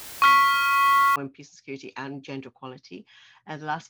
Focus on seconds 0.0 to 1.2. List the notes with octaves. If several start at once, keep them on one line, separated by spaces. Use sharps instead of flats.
C#6 F6 B6